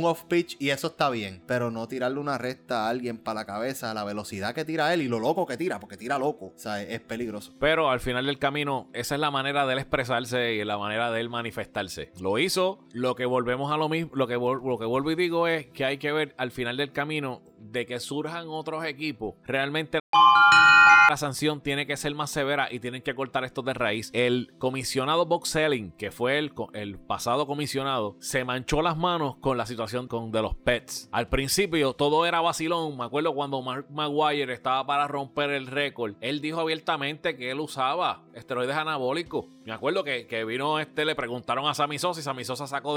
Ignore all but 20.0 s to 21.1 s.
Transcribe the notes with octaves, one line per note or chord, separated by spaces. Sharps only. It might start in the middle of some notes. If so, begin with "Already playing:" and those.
G#5 C6 D6
F6
F6 F#6 A#6 D#7 F#7
F#6
G#5 C7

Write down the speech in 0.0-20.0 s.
off pitch y eso está bien. Pero no tirarle una recta a alguien para la cabeza la velocidad que tira él y lo loco que tira, porque tira loco. O sea, es peligroso. Pero al final del camino, esa es la manera de él expresarse y la manera de él manifestarse. Lo hizo, lo que volvemos a lo mismo, lo que, lo que vuelvo y digo es que hay que ver al final del camino de que surjan otros equipos, realmente